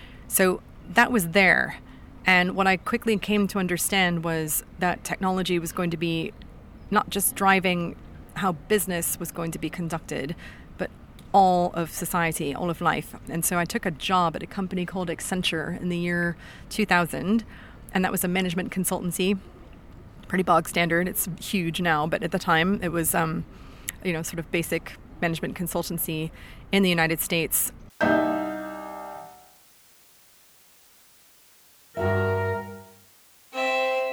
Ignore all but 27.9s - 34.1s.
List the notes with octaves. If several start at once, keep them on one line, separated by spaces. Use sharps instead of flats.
C2 D#4 E5 G6
G2 F#4 A#4 E5
C4 E5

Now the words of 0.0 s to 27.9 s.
So that was there. And what I quickly came to understand was that technology was going to be not just driving how business was going to be conducted, but all of society, all of life. And so I took a job at a company called Accenture in the year 2000, and that was a management consultancy. Pretty bog standard. It's huge now, but at the time it was, um, you know, sort of basic management consultancy in the United States